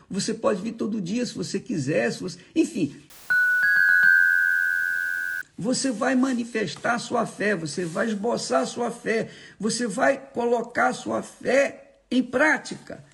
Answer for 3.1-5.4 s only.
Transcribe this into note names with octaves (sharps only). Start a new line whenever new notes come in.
F#6
G#6
G6
F#6
G6